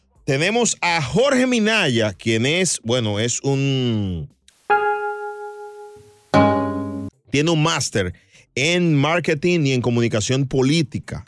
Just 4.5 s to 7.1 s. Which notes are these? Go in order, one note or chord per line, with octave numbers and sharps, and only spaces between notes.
G#4 G#5 F6
G2 G#3 C#4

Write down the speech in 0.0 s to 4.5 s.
tenemos a Jorge Minaya, quien es, bueno, es un,